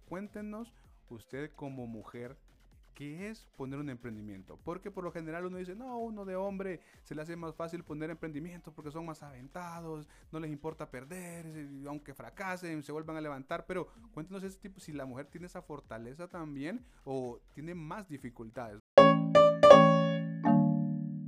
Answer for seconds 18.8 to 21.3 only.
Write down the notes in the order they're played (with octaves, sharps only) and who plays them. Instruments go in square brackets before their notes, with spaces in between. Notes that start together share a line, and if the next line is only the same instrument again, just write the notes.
[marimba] E3 A3 C#4 [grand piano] C#5
[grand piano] D5
D5
[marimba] E3 A3 C#4 [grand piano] C#5
[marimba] D#3 G3 A#3 D4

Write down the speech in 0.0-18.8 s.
Cuéntenos, usted como mujer, ¿Qué es poner un emprendimiento? Porque por lo general uno dice, no, uno de hombre se le hace más fácil poner emprendimiento porque son más aventados, no les importa perder, aunque fracasen, se vuelvan a levantar. Pero cuéntenos ese tipo, si la mujer tiene esa fortaleza también o tiene más dificultades.